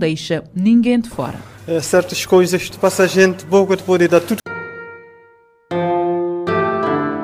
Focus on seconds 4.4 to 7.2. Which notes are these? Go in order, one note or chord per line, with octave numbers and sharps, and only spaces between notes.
A#4
F3
A3 G4
D3 E4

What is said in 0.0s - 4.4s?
deixa ninguém de fora certas coisas tu passa a gente boa te pode dar tudo